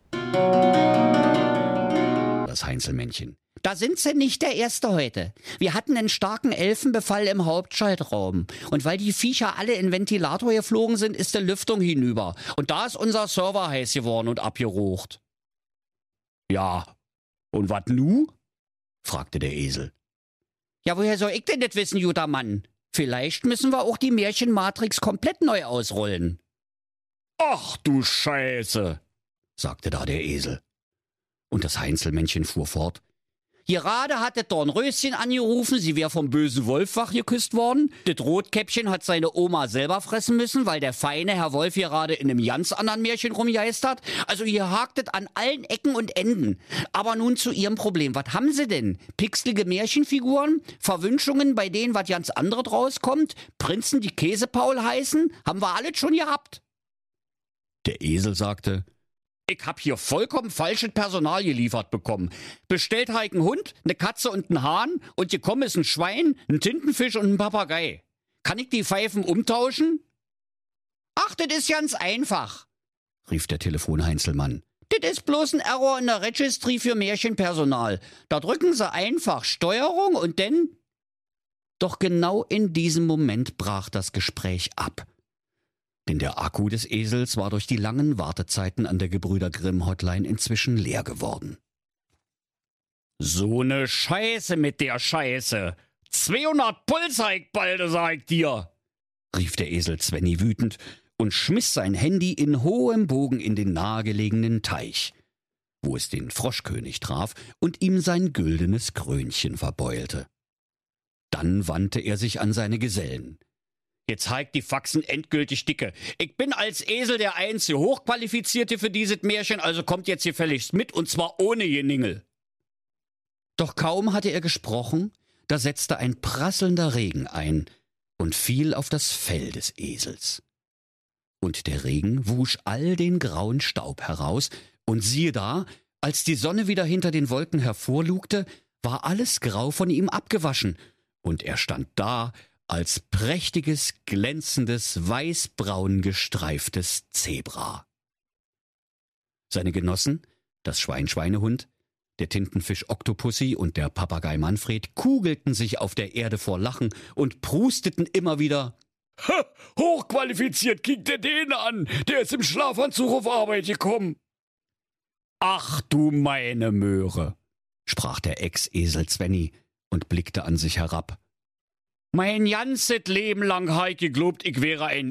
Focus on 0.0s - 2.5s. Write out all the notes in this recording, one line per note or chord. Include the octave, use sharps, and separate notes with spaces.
B2 F4
F#3
B3
F4
B2 D#4
A#3
D4
D#4
D4 F4
F#3
A#3
D#4
B2 F4
G#3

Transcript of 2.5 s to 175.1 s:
das Heinzelmännchen. Da sind sie nicht der Erste heute. Wir hatten einen starken Elfenbefall im Hauptschaltraum. Und weil die Viecher alle in Ventilator geflogen sind, ist die Lüftung hinüber. Und da ist unser Server heiß geworden und abgerucht. Ja, und wat nu? fragte der Esel. Ja, woher soll ich denn das wissen, guter Mann? Vielleicht müssen wir auch die Märchenmatrix komplett neu ausrollen. Ach du Scheiße, sagte da der Esel. Und das Heinzelmännchen fuhr fort. Gerade hat das Dornröschen angerufen, sie wäre vom bösen Wolf wachgeküsst worden. Das Rotkäppchen hat seine Oma selber fressen müssen, weil der feine Herr Wolf gerade in einem ganz anderen Märchen rumgeistert. Also ihr haktet an allen Ecken und Enden. Aber nun zu ihrem Problem. Was haben sie denn? Pixelige Märchenfiguren? Verwünschungen, bei denen was ganz anderes rauskommt? Prinzen, die Käsepaul heißen? Haben wir alles schon gehabt? Der Esel sagte, ich hab hier vollkommen falsches Personal geliefert bekommen. Bestellt halt einen Hund, eine Katze und einen Hahn und gekommen ist ein Schwein, ein Tintenfisch und ein Papagei. Kann ich die Pfeifen umtauschen? Ach, das ist ganz einfach, rief der Telefonheinzelmann. Das ist bloß ein Error in der Registry für Märchenpersonal. Da drücken sie einfach Steuerung und dann... Doch genau in diesem Moment brach das Gespräch ab denn der Akku des Esels war durch die langen Wartezeiten an der Gebrüder Grimm Hotline inzwischen leer geworden. So ne Scheiße mit der Scheiße. 200 Pulseig balde, sag ich dir, rief der Esel Svenny wütend und schmiss sein Handy in hohem Bogen in den nahegelegenen Teich, wo es den Froschkönig traf und ihm sein güldenes Krönchen verbeulte. Dann wandte er sich an seine Gesellen. Jetzt heigt die Faxen endgültig dicke. Ich bin als Esel der einzige Hochqualifizierte für dieses Märchen, also kommt jetzt hier gefälligst mit und zwar ohne Geningel. Doch kaum hatte er gesprochen, da setzte ein prasselnder Regen ein und fiel auf das Fell des Esels. Und der Regen wusch all den grauen Staub heraus, und siehe da, als die Sonne wieder hinter den Wolken hervorlugte, war alles grau von ihm abgewaschen, und er stand da als prächtiges, glänzendes, weißbraun gestreiftes Zebra. Seine Genossen, das Schwein-Schweinehund, der Tintenfisch Octopussy und der Papagei Manfred kugelten sich auf der Erde vor Lachen und prusteten immer wieder ha, Hochqualifiziert kriegt er den an, der ist im Schlafanzug auf Arbeit gekommen. Ach du meine Möhre, sprach der Ex-Esel Svenny und blickte an sich herab. Mein ganzes Leben lang habe ich geglaubt, ich wäre ein